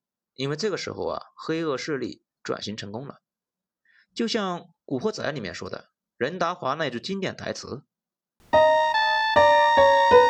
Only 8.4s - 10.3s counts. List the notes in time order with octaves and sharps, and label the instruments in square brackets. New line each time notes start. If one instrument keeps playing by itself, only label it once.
[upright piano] D#5 [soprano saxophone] A#5
[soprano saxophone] A5
[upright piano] D5 [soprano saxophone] A#5
[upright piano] C#5
B4